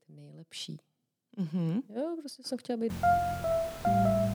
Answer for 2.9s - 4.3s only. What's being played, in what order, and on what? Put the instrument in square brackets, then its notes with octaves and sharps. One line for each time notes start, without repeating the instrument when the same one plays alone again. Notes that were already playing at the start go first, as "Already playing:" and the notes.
Already playing: [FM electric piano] F2 C3 F3 A3
F5
E5
A1 A2 G3 F5
E5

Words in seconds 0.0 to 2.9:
nejlepší. Mm-hmm. Jo, prostě jsem chtěla být